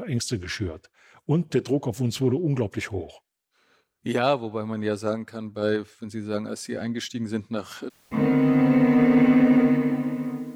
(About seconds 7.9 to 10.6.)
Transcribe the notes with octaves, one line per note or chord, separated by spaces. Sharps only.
D3 D#3 B3 C4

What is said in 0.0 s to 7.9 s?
auch Ängste geschürt. Und der Druck auf uns wurde unglaublich hoch. Ja, wobei man ja sagen kann, bei, wenn Sie sagen, als Sie eingestiegen sind nach